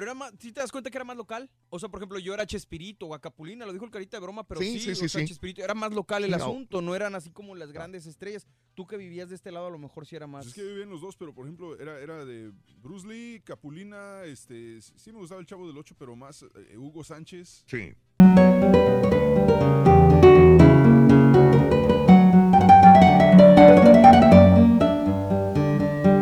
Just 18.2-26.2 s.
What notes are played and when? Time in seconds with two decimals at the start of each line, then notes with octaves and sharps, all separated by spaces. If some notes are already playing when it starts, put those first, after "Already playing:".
Already playing: F#3
18.36 B3 C#5
18.62 G3
18.74 B4
18.86 B2
19.03 C#5
19.11 D2 B4
19.36 G3
19.48 A#4
19.61 C#3
19.85 E2 G4
20.10 D3
20.23 F#4
20.35 E2
20.59 C#3 E4
20.84 A#3
21.09 C#3
21.34 D2 F#4
21.53 A#4
21.59 D2
21.71 B4
21.84 D2
21.89 B4
22.08 F#3 F#5
22.33 F#3
22.53 G5
22.58 G2 F#5
22.69 G5
22.82 F#3 G5
22.95 E5
23.02 F#5
23.07 D3
23.20 E5
23.32 F#3
23.38 D5
23.57 D4 F#5
23.68 B4
23.77 C#5
23.82 A#3 D5
23.94 E5
24.04 D2 G5
24.13 F#5
24.22 E5
24.31 F#2 D5
24.56 A#3
24.80 D4 E5
25.06 G2
25.30 G3
25.55 D3
25.80 D3
26.04 G3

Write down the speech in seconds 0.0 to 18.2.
era más, ¿sí te das cuenta que era más local? O sea, por ejemplo, yo era Chespirito o Acapulina, lo dijo el carita de broma, pero Sí, sí, sí, o sí, sea, sí. Chespirito era más local el No. asunto, no eran así como las grandes estrellas. Tú que vivías de este lado, a lo mejor sí era más. Pues es que vivían los dos, pero por ejemplo, era, era de Bruce Lee, Capulina, este, sí me gustaba el Chavo del Ocho, pero más eh, Hugo Sánchez. Sí.